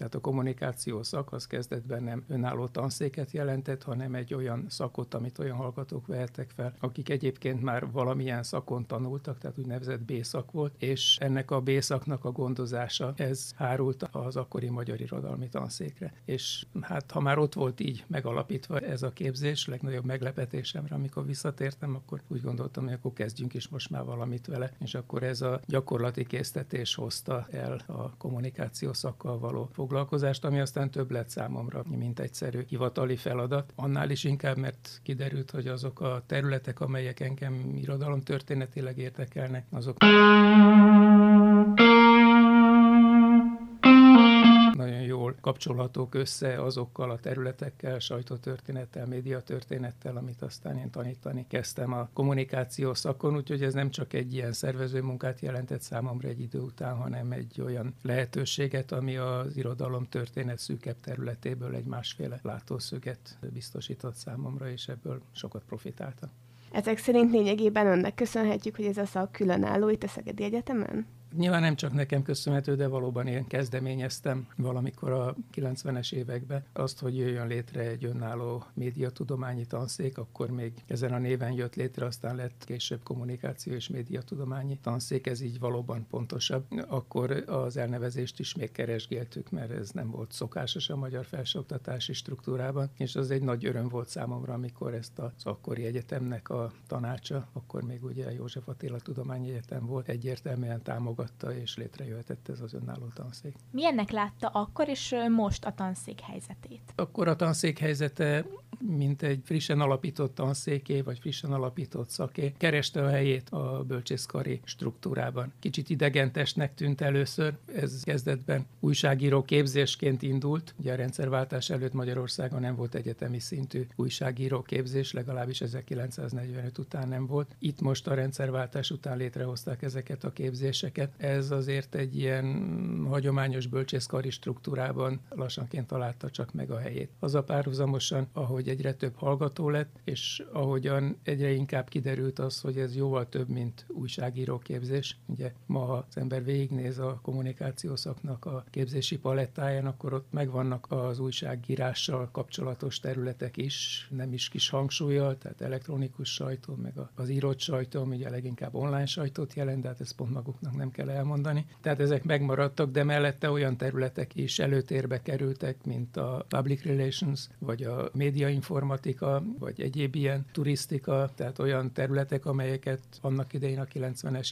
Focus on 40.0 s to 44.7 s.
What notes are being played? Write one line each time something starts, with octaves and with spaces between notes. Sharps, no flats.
G#3
A#3
C4
A#3
A#3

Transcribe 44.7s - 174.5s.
nagyon jól kapcsolhatók össze azokkal a területekkel, sajtótörténettel, médiatörténettel, amit aztán én tanítani kezdtem a kommunikáció szakon, úgyhogy ez nem csak egy ilyen szervező munkát jelentett számomra egy idő után, hanem egy olyan lehetőséget, ami a az irodalom történet szűkebb területéből egy másféle látószöget biztosított számomra, és ebből sokat profitáltam. Ezek szerint lényegében önnek köszönhetjük, hogy ez a szak különálló itt a Szegedi Egyetemen? Nyilván nem csak nekem köszönhető, de valóban én kezdeményeztem valamikor a 90-es években azt, hogy jöjjön létre egy önálló médiatudományi tanszék, akkor még ezen a néven jött létre, aztán lett később kommunikáció és médiatudományi tanszék, ez így valóban pontosabb. Akkor az elnevezést is még keresgéltük, mert ez nem volt szokásos a magyar felsőoktatási struktúrában, és az egy nagy öröm volt számomra, amikor ezt az akkori egyetemnek a tanácsa, akkor még ugye József Attila Tudományi Egyetem volt, egyértelműen támogat támogatta, és létrejöhetett ez az önálló tanszék. Milyennek látta akkor és most a tanszék helyzetét? Akkor a tanszék helyzete mint egy frissen alapított tanszéké, vagy frissen alapított szaké, kereste a helyét a bölcsészkari struktúrában. Kicsit idegentesnek tűnt először, ez kezdetben újságíró képzésként indult. Ugye a rendszerváltás előtt Magyarországon nem volt egyetemi szintű újságíró képzés, legalábbis 1945 után nem volt. Itt most a rendszerváltás után létrehozták ezeket a képzéseket. Ez azért egy ilyen hagyományos bölcsészkari struktúrában lassanként találta csak meg a helyét. Az a párhuzamosan, ahogy egyre több hallgató lett, és ahogyan egyre inkább kiderült az, hogy ez jóval több, mint újságíró képzés. Ugye ma, ha az ember végignéz a kommunikáció szaknak a képzési palettáján, akkor ott megvannak az újságírással kapcsolatos területek is, nem is kis hangsúlyjal, tehát elektronikus sajtó, meg az írott sajtó, ami ugye leginkább online sajtót jelent, de hát ezt pont maguknak nem kell elmondani. Tehát ezek megmaradtak, de mellette olyan területek is előtérbe kerültek, mint a public relations, vagy a média informatika, vagy egyéb ilyen turisztika, tehát olyan területek, amelyeket annak idején a 90-es